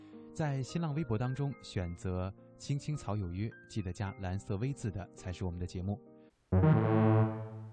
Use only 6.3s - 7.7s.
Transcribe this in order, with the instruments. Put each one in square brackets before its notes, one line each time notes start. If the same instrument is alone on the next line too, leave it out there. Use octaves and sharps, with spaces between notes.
[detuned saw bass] F#2
D#3
A2
A2